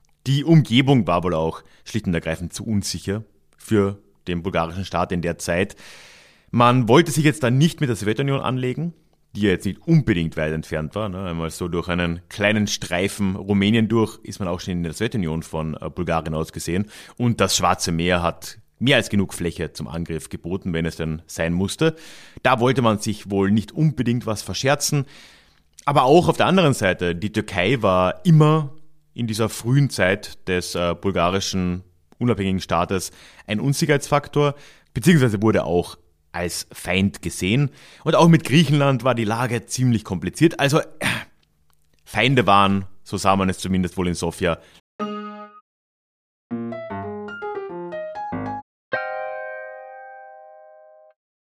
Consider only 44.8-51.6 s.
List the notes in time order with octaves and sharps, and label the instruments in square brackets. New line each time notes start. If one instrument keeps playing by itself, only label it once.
[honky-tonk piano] G#3 D#6 F7
[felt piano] A#2
E5
G2
G#3
F6
G#4
G4
F3
D#5
G#5
G#1
G#5
[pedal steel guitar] C5 D#5 F#5 G5 F6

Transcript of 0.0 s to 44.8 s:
Die Umgebung war wohl auch schlicht und ergreifend zu unsicher für den bulgarischen Staat in der Zeit. Man wollte sich jetzt dann nicht mit der Sowjetunion anlegen, die ja jetzt nicht unbedingt weit entfernt war. Ne? Einmal so durch einen kleinen Streifen Rumänien durch ist man auch schon in der Sowjetunion von äh, Bulgarien aus gesehen. Und das Schwarze Meer hat mehr als genug Fläche zum Angriff geboten, wenn es denn sein musste. Da wollte man sich wohl nicht unbedingt was verscherzen. Aber auch auf der anderen Seite, die Türkei war immer in dieser frühen Zeit des äh, bulgarischen unabhängigen Staates ein Unsicherheitsfaktor, beziehungsweise wurde auch als Feind gesehen. Und auch mit Griechenland war die Lage ziemlich kompliziert. Also äh, Feinde waren, so sah man es zumindest wohl in Sofia,